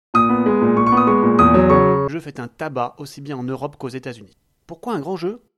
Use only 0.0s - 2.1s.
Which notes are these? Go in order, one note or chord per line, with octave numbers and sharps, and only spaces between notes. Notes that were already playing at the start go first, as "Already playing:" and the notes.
A#2 D#6
B3
G#3
A#2
A#2 C#6
C#6
B3
D#6
G#3 C#6
A#2
E2 D#6
F#3
C#3 C#6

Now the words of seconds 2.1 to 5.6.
jeu fait un tabac aussi bien en Europe qu'aux États-Unis. Pourquoi un grand jeu?